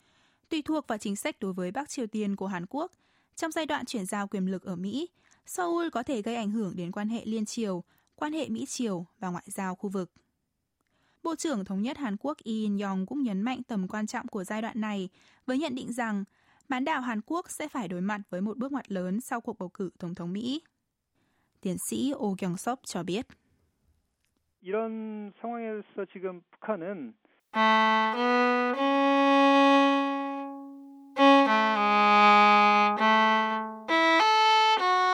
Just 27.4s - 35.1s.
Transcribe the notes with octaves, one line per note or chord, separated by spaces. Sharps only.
A3
B3
C#4
C#4
A3
G#3
A3
E4
A4
F#4